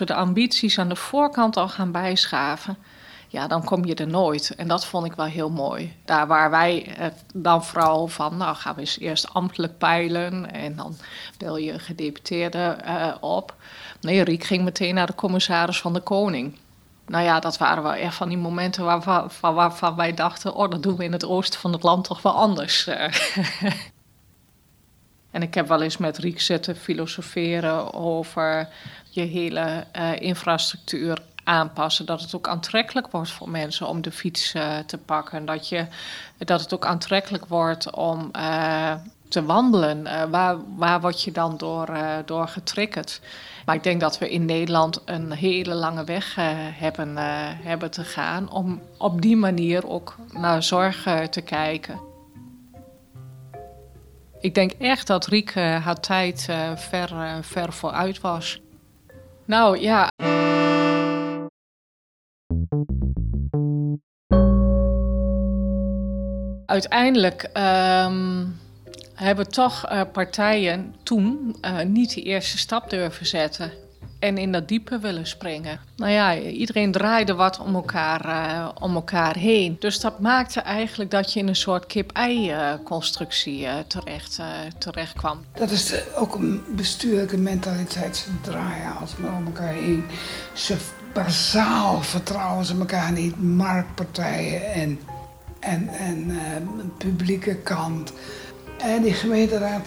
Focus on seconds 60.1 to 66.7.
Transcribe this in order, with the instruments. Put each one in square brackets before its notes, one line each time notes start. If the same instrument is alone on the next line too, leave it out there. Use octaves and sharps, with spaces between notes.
[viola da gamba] E3 D4
[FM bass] E2
D3
C2
C2
A1
C#2
D3
[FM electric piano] A#1 G3 C#5